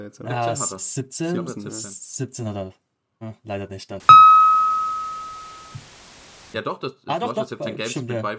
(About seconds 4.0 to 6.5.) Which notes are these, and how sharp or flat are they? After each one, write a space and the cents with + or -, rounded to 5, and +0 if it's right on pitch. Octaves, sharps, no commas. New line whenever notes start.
D#6 +45